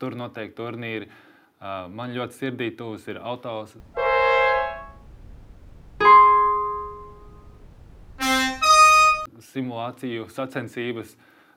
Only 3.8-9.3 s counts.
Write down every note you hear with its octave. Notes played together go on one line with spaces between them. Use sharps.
A#4 C5 C#5 E5 G#5
G#4 C6
C4
D#5 D#6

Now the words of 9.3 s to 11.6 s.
simulāciju sacensības.